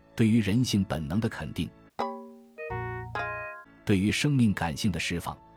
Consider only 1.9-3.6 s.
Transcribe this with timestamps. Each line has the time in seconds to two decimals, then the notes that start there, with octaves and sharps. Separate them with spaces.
1.99 A#3 G4 C#5 B5
2.58 A#4 D#5
2.70 A#1 F2 A#2 F#4 F#5 A#5
3.15 G#3 F4 D#5 C6 F6 G#6